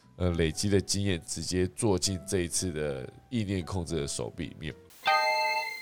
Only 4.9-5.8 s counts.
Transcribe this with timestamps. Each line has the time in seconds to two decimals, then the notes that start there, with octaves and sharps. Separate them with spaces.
5.07 D#5 G5 A5 C7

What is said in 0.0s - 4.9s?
呃累积的经验，直接做进这一次的意念控制的手臂里面。